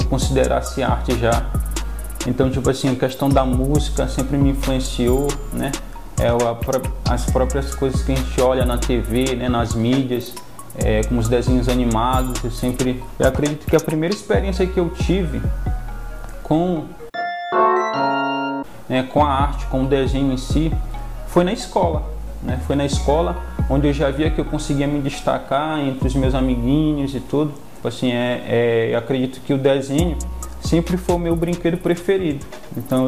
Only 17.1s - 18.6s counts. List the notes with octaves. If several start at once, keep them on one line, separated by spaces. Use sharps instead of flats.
F5 A6
A3 F#4 C5 E5
B6
C#3 A#5 F6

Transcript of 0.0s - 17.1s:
considerasse arte já. Então, tipo assim, a questão da música sempre me influenciou, né? É, a, as próprias coisas que a gente olha na TV, né? Nas mídias, é, como os desenhos animados, eu sempre... Eu acredito que a primeira experiência que eu tive com,